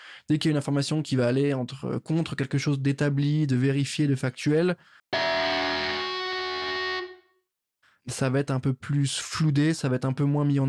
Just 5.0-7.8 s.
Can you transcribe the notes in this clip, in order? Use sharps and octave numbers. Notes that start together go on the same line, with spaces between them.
F#4 E5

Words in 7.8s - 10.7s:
ça va être un peu plus floudé, ça va être un peu moins mis en